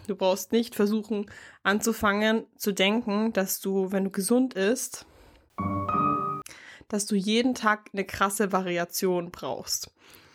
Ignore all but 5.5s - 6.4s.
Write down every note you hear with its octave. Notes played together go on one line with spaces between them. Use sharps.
G2 C#6
D#6
D3 G3 D6